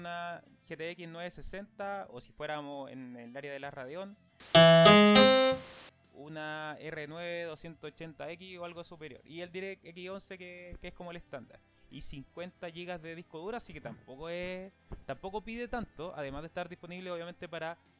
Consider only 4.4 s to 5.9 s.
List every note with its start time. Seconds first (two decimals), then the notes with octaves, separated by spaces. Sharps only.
4.55 E3
4.86 G#3
5.16 C4